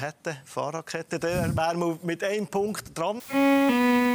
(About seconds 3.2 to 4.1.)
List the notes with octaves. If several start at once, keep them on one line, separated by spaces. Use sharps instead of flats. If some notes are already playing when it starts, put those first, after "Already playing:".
C#4
B3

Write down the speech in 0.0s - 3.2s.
hätte, Fahrradkette, dann wäre man mit einem Punkt dran.